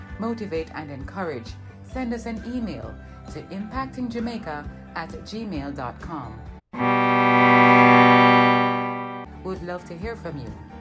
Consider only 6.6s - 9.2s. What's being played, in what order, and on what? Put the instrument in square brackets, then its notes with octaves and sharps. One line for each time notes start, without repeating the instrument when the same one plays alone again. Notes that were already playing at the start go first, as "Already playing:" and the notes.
[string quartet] B2 G3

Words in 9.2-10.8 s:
We'd love to hear from you.